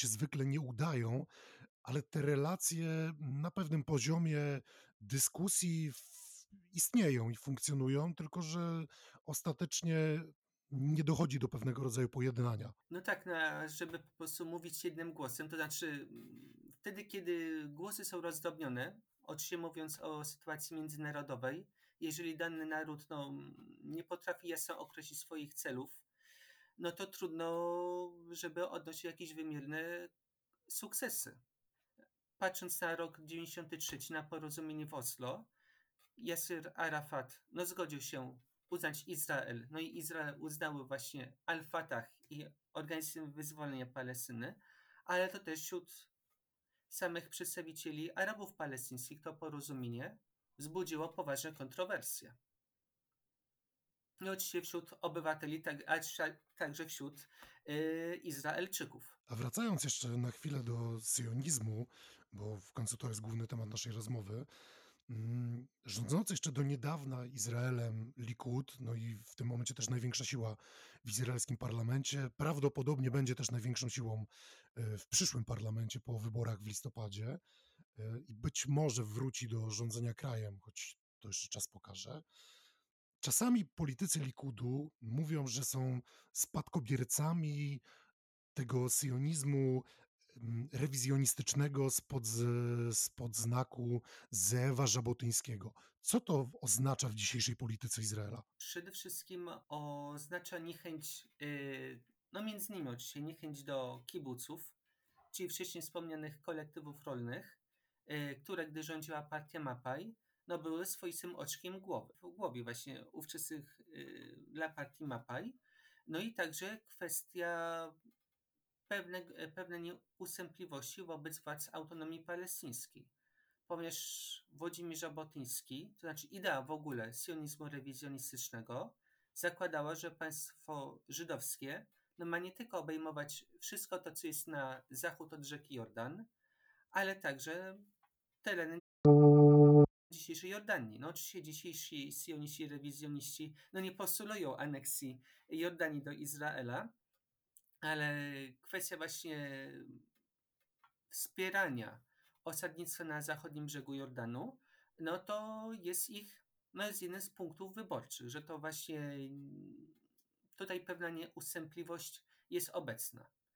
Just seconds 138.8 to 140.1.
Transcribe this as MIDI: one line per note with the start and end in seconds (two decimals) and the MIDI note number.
139.05 139.84 50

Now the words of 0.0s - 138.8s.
się zwykle nie udają, ale te relacje na pewnym poziomie dyskusji istnieją i funkcjonują, tylko że ostatecznie nie dochodzi do pewnego rodzaju pojednania. No tak, no, żeby po prostu mówić jednym głosem, to znaczy wtedy, kiedy głosy są rozdrobnione, oczywiście mówiąc o sytuacji międzynarodowej, jeżeli dany naród no, nie potrafi jasno określić swoich celów, no to trudno, żeby odnosić jakieś wymierne sukcesy. Patrząc na rok 93, na porozumienie w Oslo, Yasser Arafat no, zgodził się uznać Izrael. No i Izrael uznały właśnie Al-Fatah i Organizację Wyzwolenia Palestyny, ale to też wśród samych przedstawicieli Arabów palestyńskich to porozumienie wzbudziło poważne kontrowersje. No oczywiście wśród obywateli, tak, także wśród yy, Izraelczyków. A wracając jeszcze na chwilę do sionizmu, bo w końcu to jest główny temat naszej rozmowy, Mm, rządzący jeszcze do niedawna Izraelem Likud, no i w tym momencie też największa siła w izraelskim parlamencie, prawdopodobnie będzie też największą siłą e, w przyszłym parlamencie po wyborach w listopadzie e, i być może wróci do rządzenia krajem, choć to jeszcze czas pokaże. Czasami politycy Likudu mówią, że są spadkobiercami tego sionizmu rewizjonistycznego spod, spod znaku Zewa Żabotyńskiego. Co to oznacza w dzisiejszej polityce Izraela? Przede wszystkim oznacza niechęć, y, no między innymi oczywiście niechęć do kibuców, czyli wcześniej wspomnianych kolektywów rolnych, y, które gdy rządziła partia Mapaj, no były swoistym oczkiem głowy, w głowie właśnie ówczesnych y, dla partii Mapaj. No i także kwestia pewne, pewne nieustępliwości wobec władz autonomii palestyńskiej. Ponieważ Włodzimierz Żabotyński, to znaczy idea w ogóle sionizmu rewizjonistycznego, zakładała, że państwo żydowskie no ma nie tylko obejmować wszystko to, co jest na zachód od rzeki Jordan, ale także tereny